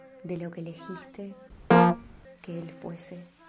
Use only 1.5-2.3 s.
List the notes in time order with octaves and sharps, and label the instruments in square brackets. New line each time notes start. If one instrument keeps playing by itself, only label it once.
[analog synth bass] F3 [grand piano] A#3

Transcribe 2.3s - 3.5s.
que él fuese